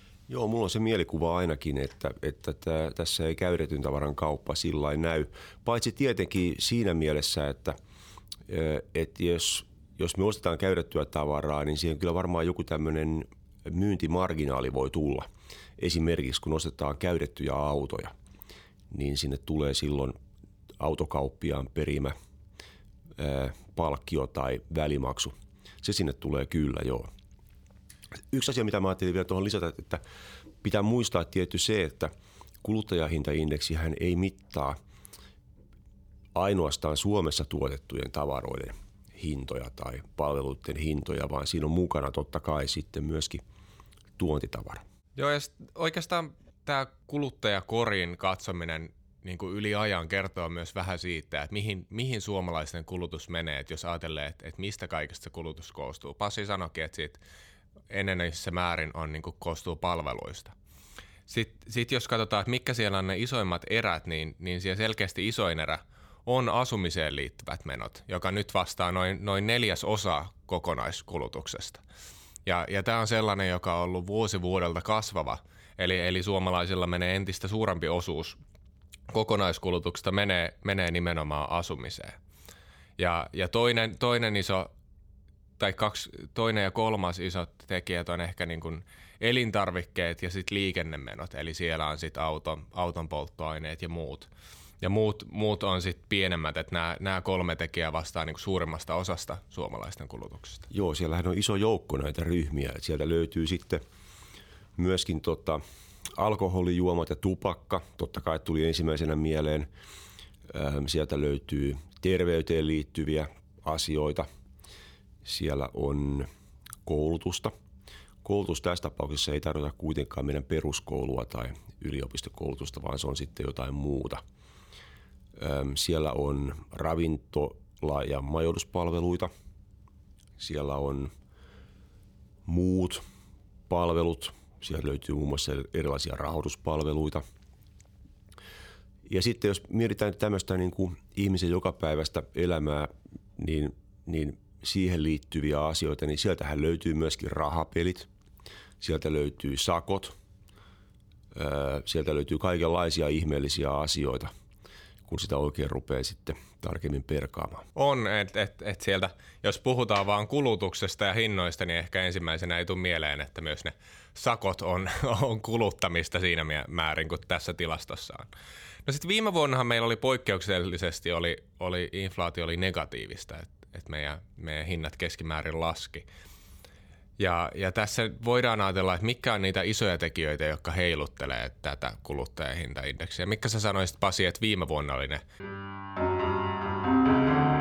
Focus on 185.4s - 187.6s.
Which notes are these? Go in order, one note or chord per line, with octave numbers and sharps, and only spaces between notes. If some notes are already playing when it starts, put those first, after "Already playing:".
Already playing: G2
F#2
G2
G2
C2 C3
C#2 C#3
D2 D3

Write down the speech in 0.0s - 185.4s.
Joo, mulla on se mielikuva ainakin, että, että tää, tässä ei käytetyn tavaran kauppa sillä näy. Paitsi tietenkin siinä mielessä, että, että jos jos me ostetaan käytettyä tavaraa, niin siihen kyllä varmaan joku tämmöinen myyntimarginaali voi tulla. Esimerkiksi kun ostetaan käytettyjä autoja, niin sinne tulee silloin autokauppiaan perimä ää, palkkio tai välimaksu. Se sinne tulee kyllä, joo. Yksi asia, mitä mä ajattelin vielä tuohon lisätä, että pitää muistaa tietty se, että kuluttajahintaindeksi hän ei mittaa ainoastaan Suomessa tuotettujen tavaroiden hintoja tai palveluiden hintoja, vaan siinä on mukana totta kai sitten myöskin tuontitavara. Joo, ja oikeastaan tämä kuluttajakorin katsominen niin kuin yli ajan kertoo myös vähän siitä, että mihin, mihin suomalaisten kulutus menee, että jos ajatellaan, että, että mistä kaikesta se kulutus koostuu. Passi sanoikin, että siitä eneneissä määrin on, niin kuin koostuu palveluista. Sitten sit jos katsotaan, että mitkä siellä on ne isoimmat erät, niin, niin siellä selkeästi isoin erä– on asumiseen liittyvät menot, joka nyt vastaa noin, noin neljäs osa kokonaiskulutuksesta. Ja, ja tämä on sellainen, joka on ollut vuosi vuodelta kasvava, eli, eli suomalaisilla menee entistä suurempi osuus kokonaiskulutuksesta menee, menee nimenomaan asumiseen. Ja, ja toinen, toinen iso tai kaksi, toinen ja kolmas iso tekijät on ehkä niin kuin elintarvikkeet ja sitten liikennemenot, eli siellä on sitten auton, auton polttoaineet ja muut. Ja muut, muut on sitten pienemmät, että nämä, kolme tekijää vastaa niin suurimmasta osasta suomalaisten kulutuksesta. Joo, siellähän on iso joukko näitä ryhmiä. Että sieltä löytyy sitten myöskin tota, alkoholijuomat ja tupakka. Totta kai tuli ensimmäisenä mieleen. Ähm, sieltä löytyy terveyteen liittyviä asioita. Siellä on koulutusta. Koulutus tässä tapauksessa ei tarkoita kuitenkaan meidän peruskoulua tai yliopistokoulutusta, vaan se on sitten jotain muuta– siellä on ravintola- ja majoituspalveluita. Siellä on muut palvelut. Sieltä löytyy muun muassa erilaisia rahoituspalveluita. Ja sitten jos mietitään tämmöistä niin kuin ihmisen jokapäiväistä elämää, niin, niin siihen liittyviä asioita, niin sieltähän löytyy myöskin rahapelit. Sieltä löytyy sakot. Sieltä löytyy kaikenlaisia ihmeellisiä asioita– kun sitä oikein rupeaa sitten tarkemmin perkaamaan. On, että et, et sieltä, jos puhutaan vaan kulutuksesta ja hinnoista, niin ehkä ensimmäisenä ei tule mieleen, että myös ne sakot on, on kuluttamista siinä määrin kuin tässä tilastossa on. No sitten viime vuonnahan meillä oli poikkeuksellisesti, oli, oli inflaatio oli negatiivista, että et meidän, meidän hinnat keskimäärin laski. Ja, ja tässä voidaan ajatella, että mikä on niitä isoja tekijöitä, jotka heiluttelee tätä kuluttajahintaindeksiä. Mikä sä sanoisit Pasi, että viime vuonna oli ne